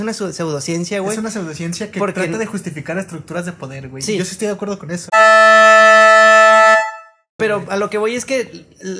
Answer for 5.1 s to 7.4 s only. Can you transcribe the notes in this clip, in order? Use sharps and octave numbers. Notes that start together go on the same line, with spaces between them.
E5 A5